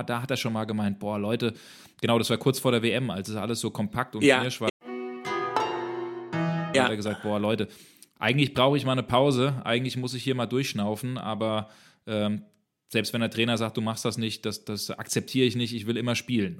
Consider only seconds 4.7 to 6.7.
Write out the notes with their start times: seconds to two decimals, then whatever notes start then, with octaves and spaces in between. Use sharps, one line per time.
4.81 B3 F#4
5.25 B2 B3 F4 G4 G#4
5.56 B2 F4 F#4 A4 A#5
6.33 E3 D#5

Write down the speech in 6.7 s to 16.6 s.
ja. hat er gesagt, boah, Leute, eigentlich brauche ich mal eine Pause, eigentlich muss ich hier mal durchschnaufen, aber ähm, selbst wenn der Trainer sagt, du machst das nicht, das, das akzeptiere ich nicht, ich will immer spielen.